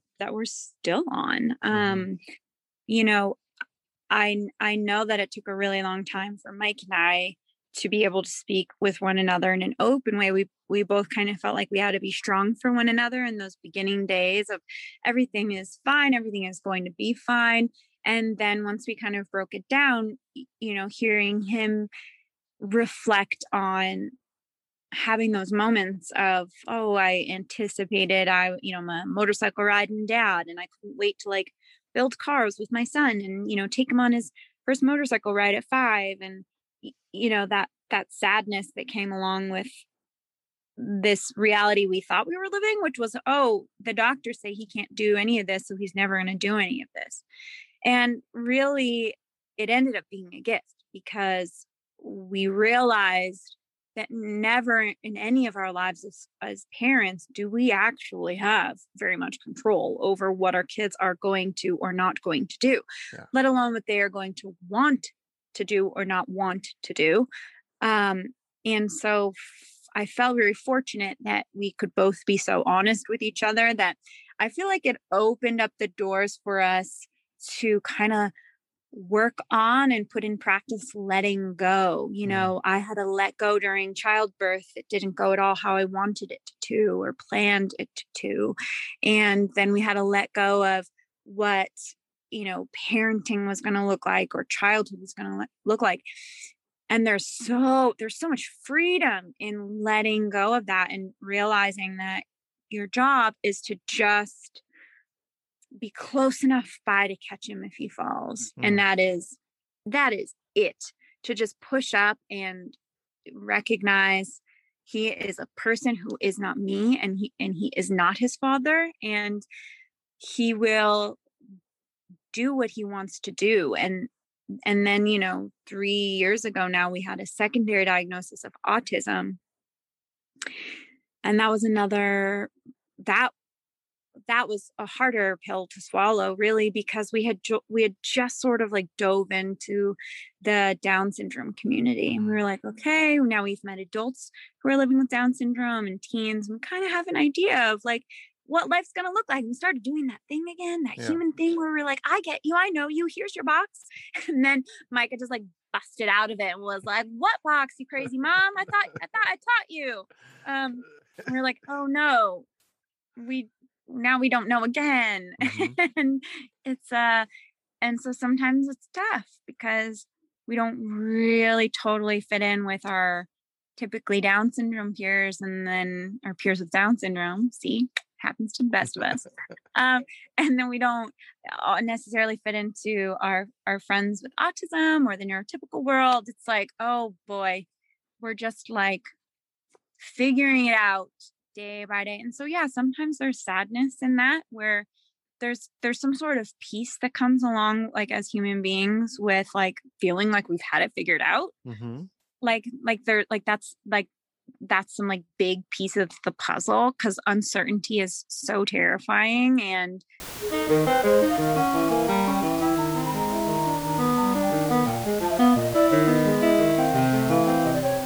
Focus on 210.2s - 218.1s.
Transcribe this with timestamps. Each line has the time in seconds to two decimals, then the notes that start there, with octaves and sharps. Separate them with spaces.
210.41 G#4
210.52 D#4 A4
210.69 D#3 A#4
210.82 A#4
210.86 C4 B4
211.03 G#3 C5
211.21 D#4
211.29 F5
211.38 D#3
211.56 C#4 F#5
211.73 E3
211.90 A#3 G#5
212.07 G3 A#5
212.26 C#4 G#5
212.34 G5
212.43 E3
212.60 E4 G5
212.77 D#3 A#5
212.94 C4 A#5
213.05 B5
213.13 G#3 A#5
213.30 E4
213.47 D#3
213.65 D4
213.82 D#3
213.99 B3
214.16 G3 A#5
214.35 D4
214.43 G5
214.52 D#3
214.68 B3 F#5
214.86 A#2 G5
215.04 G#3
215.21 F3 A5
215.30 E5
215.39 B3 F5
215.55 A#2 D#5
215.73 E4 D5
215.90 D#3 C#5
216.07 B3 D#5
216.25 G#3
216.42 E4
216.60 D#3
216.78 C4 F5
216.94 C3
217.13 A3
217.29 E3 F5
217.46 C4 F5
217.64 C3 D#5
217.74 D5
217.82 C4 C#5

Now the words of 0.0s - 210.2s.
that we're still on. Mm-hmm. Um, you know, I I know that it took a really long time for Mike and I to be able to speak with one another in an open way. We we both kind of felt like we had to be strong for one another in those beginning days of everything is fine, everything is going to be fine. And then once we kind of broke it down, you know, hearing him reflect on having those moments of oh i anticipated i you know a motorcycle riding dad and i couldn't wait to like build cars with my son and you know take him on his first motorcycle ride at five and you know that that sadness that came along with this reality we thought we were living which was oh the doctors say he can't do any of this so he's never going to do any of this. And really it ended up being a gift because we realized that never in any of our lives as, as parents do we actually have very much control over what our kids are going to or not going to do, yeah. let alone what they are going to want to do or not want to do. Um, and so f- I felt very fortunate that we could both be so honest with each other that I feel like it opened up the doors for us to kind of work on and put in practice letting go. You mm-hmm. know, I had to let go during childbirth. It didn't go at all how I wanted it to or planned it to. And then we had to let go of what, you know, parenting was going to look like or childhood was going to look like. And there's so there's so much freedom in letting go of that and realizing that your job is to just be close enough by to catch him if he falls. Mm-hmm. And that is that is it. To just push up and recognize he is a person who is not me and he and he is not his father and he will do what he wants to do and and then you know 3 years ago now we had a secondary diagnosis of autism and that was another that that was a harder pill to swallow really because we had jo- we had just sort of like dove into the down syndrome community and we were like okay now we've met adults who are living with down syndrome and teens and we kind of have an idea of like what life's going to look like. We started doing that thing again, that yeah. human thing where we're like, I get you, I know you, here's your box. And then Micah just like busted out of it and was like, What box, you crazy mom? I thought I thought I taught you. Um, we're like, oh no, we now we don't know again. Mm-hmm. and it's uh and so sometimes it's tough because we don't really totally fit in with our typically down syndrome peers and then our peers with down syndrome. See? Happens to the best of us. Um, and then we don't uh, necessarily fit into our our friends with autism or the neurotypical world. It's like oh boy we're just like figuring it out day by day. And so yeah, sometimes there's sadness in that where there's there's some sort of peace that comes along like as human beings with like feeling like we've had it figured out. Mm-hmm. Like like there like that's like that's some like big piece of the puzzle because uncertainty is so terrifying and